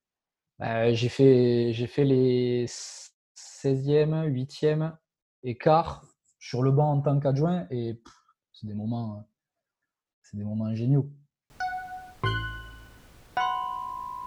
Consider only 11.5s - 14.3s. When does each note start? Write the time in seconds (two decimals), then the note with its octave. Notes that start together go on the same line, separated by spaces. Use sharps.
11.60 F#5
12.24 A1 C6 F#6
13.37 F#5 B5 C6